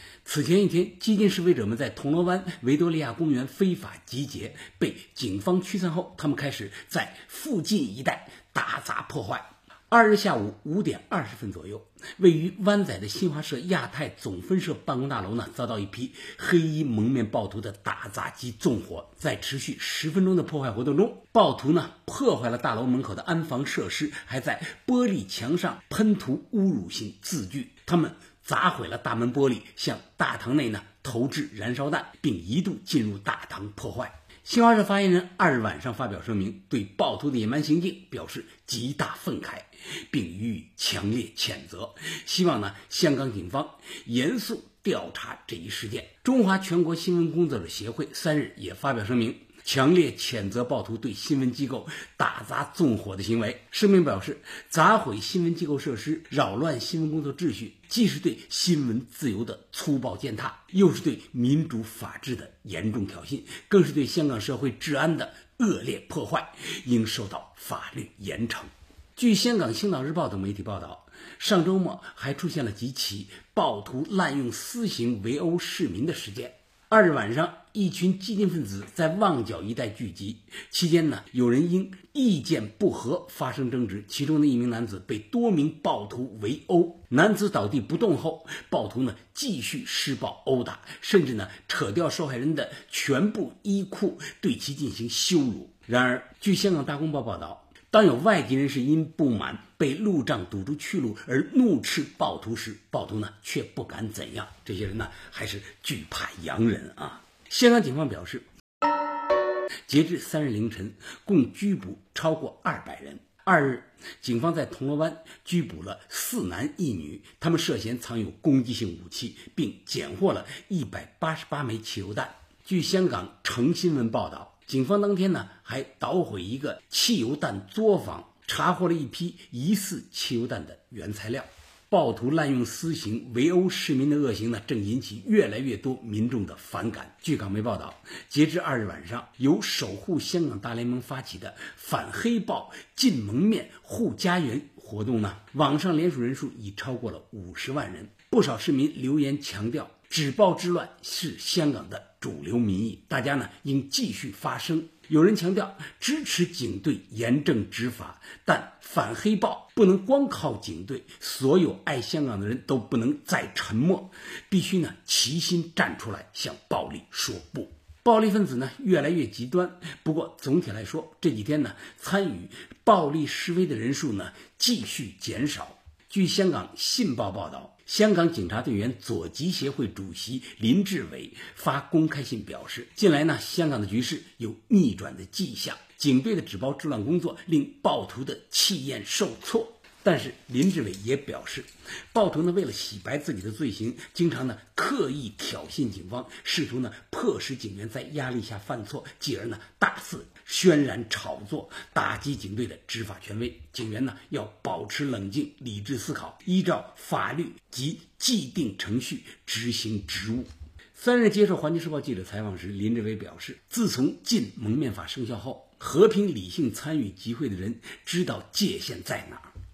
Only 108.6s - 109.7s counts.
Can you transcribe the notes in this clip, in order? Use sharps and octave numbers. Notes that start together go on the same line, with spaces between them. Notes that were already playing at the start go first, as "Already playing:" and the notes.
D4 A#5 E6
F#4 B4 D5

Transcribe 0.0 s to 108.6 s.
此前一天，激进示威者们在铜锣湾维多利亚公园非法集结，被警方驱散后，他们开始在附近一带打砸破坏。二日下午五点二十分左右，位于湾仔的新华社亚太总分社办公大楼呢，遭到一批黑衣蒙面暴徒的打砸及纵火。在持续十分钟的破坏活动中，暴徒呢破坏了大楼门口的安防设施，还在玻璃墙上喷涂侮辱性字句。他们。砸毁了大门玻璃，向大堂内呢投掷燃烧弹，并一度进入大堂破坏。新华社发言人二日晚上发表声明，对暴徒的野蛮行径表示极大愤慨，并予以强烈谴责，希望呢香港警方严肃调查这一事件。中华全国新闻工作者协会三日也发表声明。强烈谴责暴徒对新闻机构打砸纵火的行为。声明表示，砸毁新闻机构设施、扰乱新闻工作秩序，既是对新闻自由的粗暴践踏，又是对民主法治的严重挑衅，更是对香港社会治安的恶劣破坏，应受到法律严惩。据香港《星岛日报》等媒体报道，上周末还出现了几起暴徒滥用私刑围殴市民的事件。二日晚上，一群激进分子在旺角一带聚集，期间呢，有人因意见不合发生争执，其中的一名男子被多名暴徒围殴，男子倒地不动后，暴徒呢继续施暴殴打，甚至呢扯掉受害人的全部衣裤，对其进行羞辱。然而，据香港大公报报道。当有外籍人士因不满被路障堵住去路而怒斥暴徒时，暴徒呢却不敢怎样。这些人呢还是惧怕洋人啊。香港警方表示，